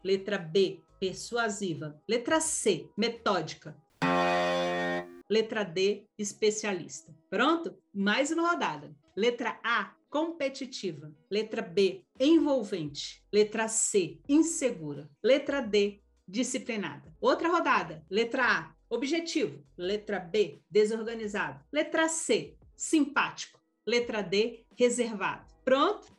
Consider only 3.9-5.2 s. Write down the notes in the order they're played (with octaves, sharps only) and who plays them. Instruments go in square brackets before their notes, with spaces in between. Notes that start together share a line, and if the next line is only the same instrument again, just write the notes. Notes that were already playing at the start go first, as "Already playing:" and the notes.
[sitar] F2